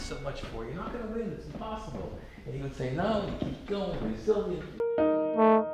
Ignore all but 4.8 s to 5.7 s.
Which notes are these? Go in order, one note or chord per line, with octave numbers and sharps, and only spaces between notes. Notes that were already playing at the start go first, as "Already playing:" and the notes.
Already playing: A#4
D#4
A3